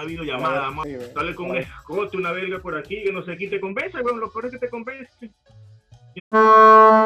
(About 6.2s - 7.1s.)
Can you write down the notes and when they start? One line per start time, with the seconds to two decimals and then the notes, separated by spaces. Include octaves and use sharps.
6.33 A3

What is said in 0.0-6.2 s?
videollamada, vamos a con un escote, una verga por aquí, que no sé, aquí te convence, bueno, lo peor es que te convence. Y